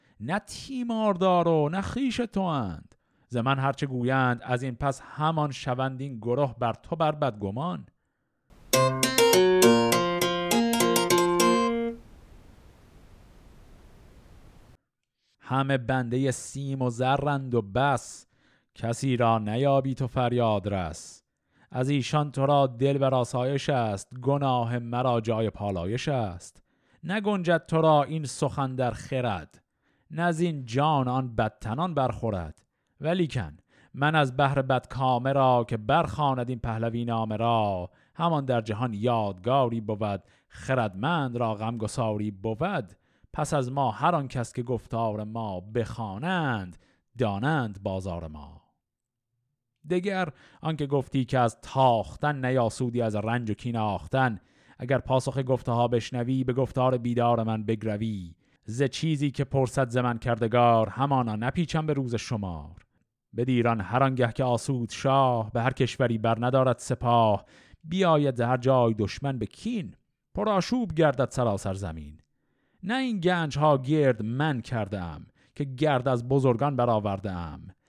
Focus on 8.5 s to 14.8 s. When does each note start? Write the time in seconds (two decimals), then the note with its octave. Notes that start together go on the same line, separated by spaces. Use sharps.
8.73 C3 C5
9.03 C4
9.18 A#4
9.33 F#3
9.62 A#2 A#4
9.92 F3
10.21 F3
10.51 A#3 G#4
10.73 A#4
10.80 F3
10.96 A#4
11.10 F3
11.18 C5
11.40 A#3 C5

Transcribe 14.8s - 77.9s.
همه بنده سیم و زرند و بس. کسی را نیابی تو فریاد رس. از ایشان تو را دل بر آسایش است گناه مرا جای پالایش است. نگنجد تو را این سخن در خرد نه از این جان آن بدتنان برخورد. ولیکن من از بحر بدکامه را که برخاند این پهلوی نامه را همان در جهان یادگاری بود خردمند را غمگساری بود. پس از ما هر آن کس که گفتار ما بخوانند دانند بازار ما. دگر آنکه گفتی که از تاختن نیاسودی از رنج و کیناختن اگر پاسخ گفته ها بشنوی به گفتار بیدار من بگروی. ز چیزی که پرسد زمن کردگار همانا نپیچم به روز شمار. بدیران هر آنگه که آسود شاه به هر کشوری بر ندارد سپاه. بیاید هر جای دشمن به کین پرآشوب گردد سراسر زمین. نه این گنج ها گرد من کردم که گرد از بزرگان برآوردم.